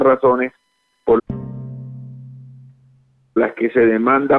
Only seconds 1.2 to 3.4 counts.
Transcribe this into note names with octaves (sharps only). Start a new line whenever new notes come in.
C3 G3 A3 A#3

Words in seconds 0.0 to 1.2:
razones por